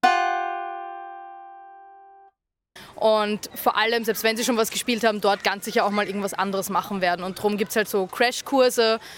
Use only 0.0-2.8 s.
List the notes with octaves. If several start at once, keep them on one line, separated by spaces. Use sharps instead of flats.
F4 G4 F#5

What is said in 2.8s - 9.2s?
Und vor allem, selbst wenn sie schon was gespielt haben, dort ganz sicher auch mal irgendwas anderes machen werden. Und darum gibt es halt so Crashkurse,